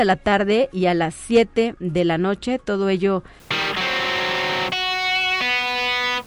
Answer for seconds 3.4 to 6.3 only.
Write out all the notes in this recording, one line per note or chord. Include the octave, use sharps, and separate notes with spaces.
D#3 G3
F#3 C4
F#4
B3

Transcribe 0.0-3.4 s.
eh, de la tarde y a las 7 de la noche, todo ello